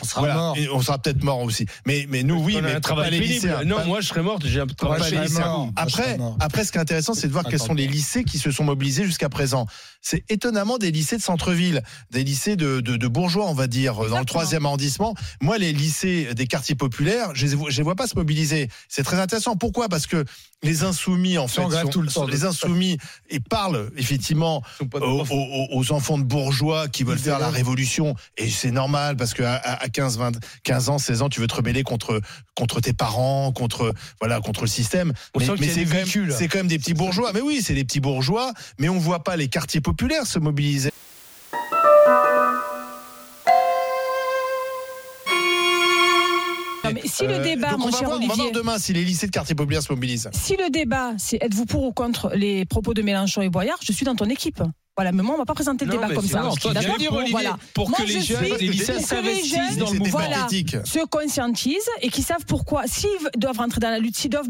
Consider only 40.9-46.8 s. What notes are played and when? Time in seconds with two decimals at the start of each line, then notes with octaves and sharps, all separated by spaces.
41.53 A#5
41.72 E5
41.84 D5
42.06 B3
42.24 B4
42.37 D#5
43.47 C5 F5 F#5
45.27 F4 C#6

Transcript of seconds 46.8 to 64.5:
Euh, Non, mais si le débat, donc mon on va cher Olivier- voir demain si les lycées de quartiers populaires se mobilisent. Si le débat, c'est êtes-vous pour ou contre les propos de Mélenchon et Boyard, je suis dans ton équipe. Voilà, mais moi, on va pas présenter le Non, débat comme ça. bon, toi, D'accord bien dire, Olivier, Voilà. pour Moi, que les je jeunes, suis- les s'investissent dans le mouvement. voilà, se conscientisent et qui savent pourquoi, s'ils doivent rentrer dans la lutte, s'ils doivent